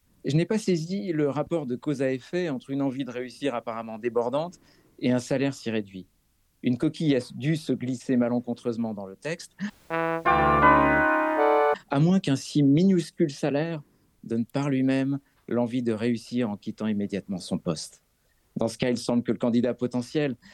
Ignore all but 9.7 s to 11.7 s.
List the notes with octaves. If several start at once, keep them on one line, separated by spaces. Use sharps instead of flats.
E3
D2 E3 F4 G5 D6
C#4 D#4 B4
A4 D5 F#5